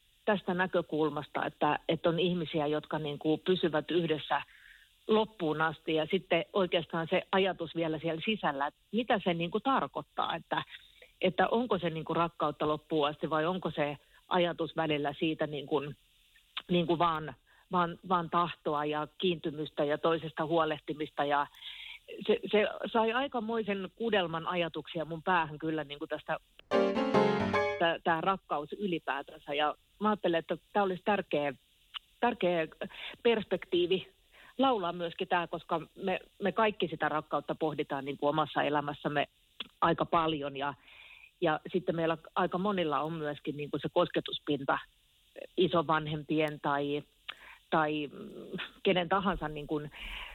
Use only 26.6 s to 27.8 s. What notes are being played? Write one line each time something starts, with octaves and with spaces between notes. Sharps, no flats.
G3 A#3 C#4 G4 C5 D5
A3 C4 C#4
C#3 F#3 G#3 G#4 A4 C5
A#1 G2
G#4 D5 G#5 C6 G#6 C#7